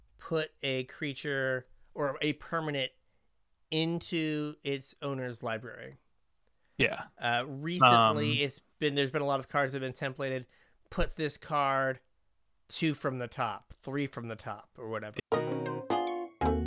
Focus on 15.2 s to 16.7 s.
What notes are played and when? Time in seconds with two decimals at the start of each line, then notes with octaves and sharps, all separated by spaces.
15.32 B2 D#3 F#4 A#4 D#5
15.47 C4 C#4
15.66 C5
15.90 B3 D4 F4 G#4
16.07 C#6
16.41 D#2 A3 A#3 C4 F#4 G#5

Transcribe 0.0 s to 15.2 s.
put a creature or a permanent into its owner's library. yeah, Uh, recently, Um, it's been there's been a lot of cards that have been templated. Put this card two from the top, three from the top, or whatever.